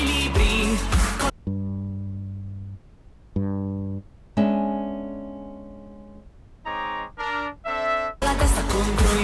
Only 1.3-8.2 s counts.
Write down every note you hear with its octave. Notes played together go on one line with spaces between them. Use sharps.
G2
G2
G#3 B3 C#4 D4 E5
G#3 C4 D#4 C#5 A#5 D6
D4 A#4
C4 D4 A4 E5